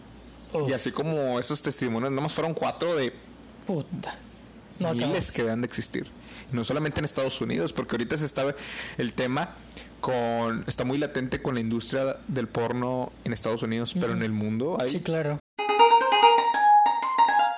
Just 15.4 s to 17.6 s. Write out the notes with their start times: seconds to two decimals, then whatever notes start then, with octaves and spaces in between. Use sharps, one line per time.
15.59 G#4
15.69 G#4
15.79 A#4
15.90 A#4
16.01 C5
16.12 G#4
16.23 A#4
16.38 A#5
16.54 G#5
16.86 A#5
17.02 C6
17.18 A#5
17.28 G#5
17.39 F5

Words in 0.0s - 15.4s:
uf, Y así como esos testimonios, nomás fueron cuatro de Puta. No miles que deben de existir. No solamente en Estados Unidos, porque ahorita se está el tema con está muy latente con la industria del porno en Estados Unidos, pero en el mundo hay, Sí, claro.